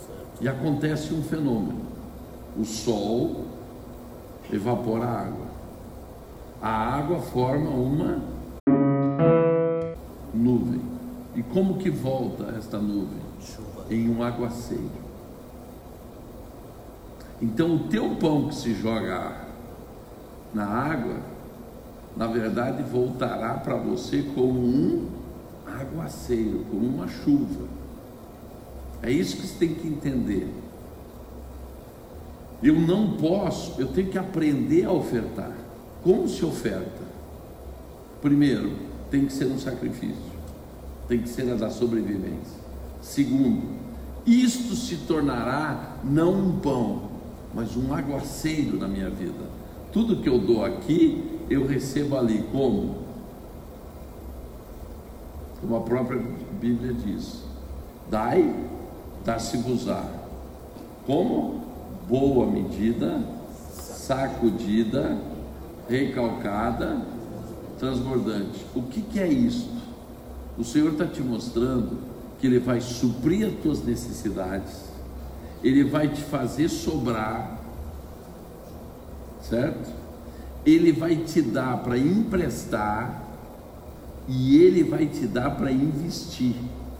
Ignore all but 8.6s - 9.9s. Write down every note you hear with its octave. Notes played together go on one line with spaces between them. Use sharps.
C#3
E3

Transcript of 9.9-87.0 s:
nuvem. E como que volta esta nuvem? Em um aguaceiro. Então o teu pão que se joga na água, na verdade voltará para você como um aguaceiro, como uma chuva. É isso que você tem que entender. Eu não posso, eu tenho que aprender a ofertar. Como se oferta? Primeiro, tem que ser um sacrifício, tem que ser a da sobrevivência. Segundo, isto se tornará não um pão, mas um aguaceiro na minha vida. Tudo que eu dou aqui, eu recebo ali como? Como a própria Bíblia diz: Dai, dá-se-vos-á. Como? Boa medida, sacudida, recalcada, transbordante. O que, que é isto? O Senhor está te mostrando que Ele vai suprir as tuas necessidades, Ele vai te fazer sobrar, certo? Ele vai te dar para emprestar e Ele vai te dar para investir.